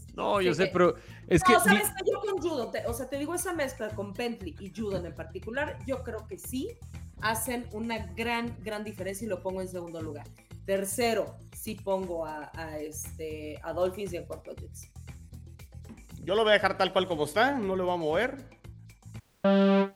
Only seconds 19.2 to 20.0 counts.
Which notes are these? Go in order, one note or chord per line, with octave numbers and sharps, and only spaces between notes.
G3